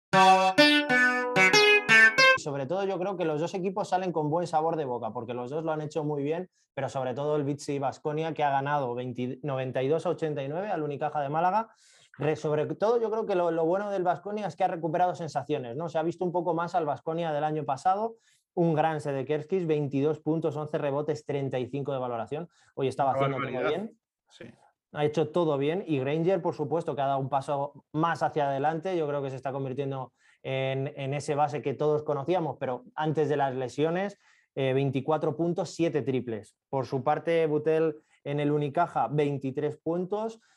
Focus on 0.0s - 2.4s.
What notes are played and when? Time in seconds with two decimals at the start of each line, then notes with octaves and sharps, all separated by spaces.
0.13 F#3
0.58 D4
0.89 B3
1.36 F#3
1.53 G#4
1.89 A3
2.18 C5